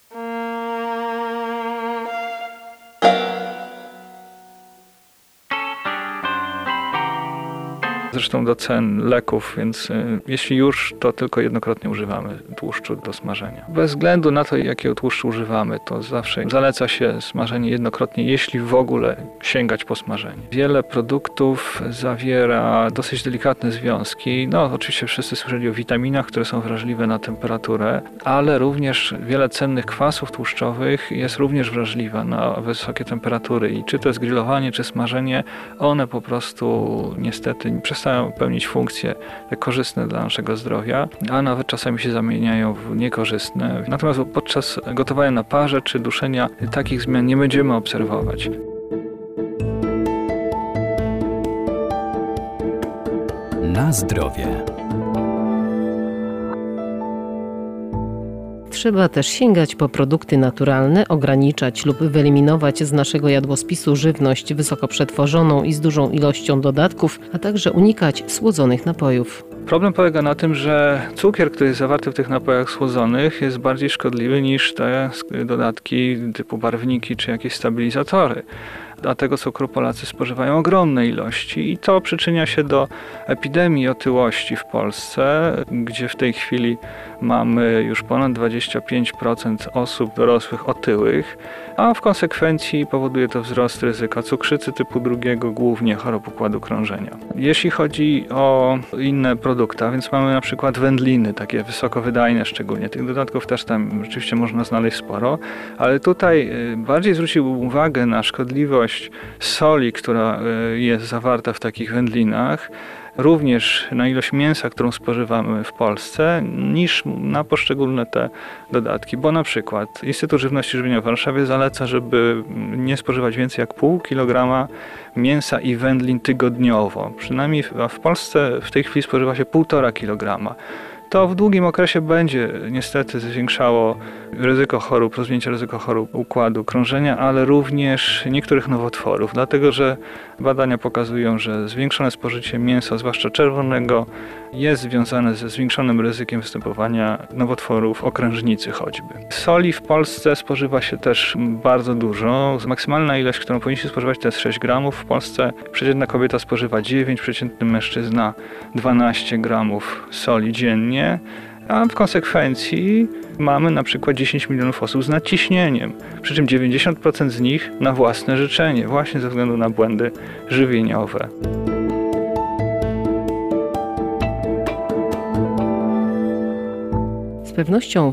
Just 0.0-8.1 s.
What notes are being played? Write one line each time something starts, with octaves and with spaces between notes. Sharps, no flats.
A#3
F5
F#3 B3 A#4 F5
C#4 A4
G3 D4 G4 G#4
F#2 D4 C5
C4 G4 C5 B5
C#3 E3 G4 F#5 G5 A#5
A#3 B3 G#4 A4 C5